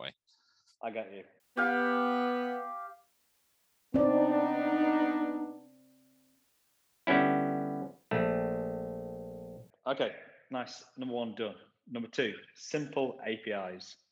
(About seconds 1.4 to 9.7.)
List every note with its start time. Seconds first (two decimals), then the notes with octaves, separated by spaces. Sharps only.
1.57 B3 G4 F5
3.94 B3 C4 D4 D#4 D5
7.07 D3 G3 B3 C#4 E4
8.11 A#1 A3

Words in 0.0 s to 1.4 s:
way. I get you.